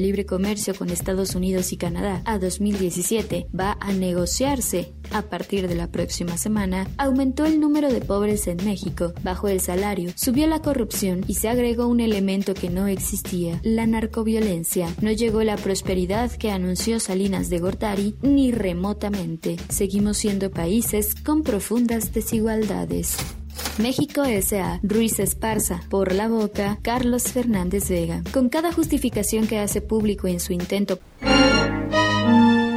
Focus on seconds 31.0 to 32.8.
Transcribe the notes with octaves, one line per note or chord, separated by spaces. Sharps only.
G#1 C4 C#4 A4 F6 C#7
D#3
G#2 D#5 B5
A#3 A5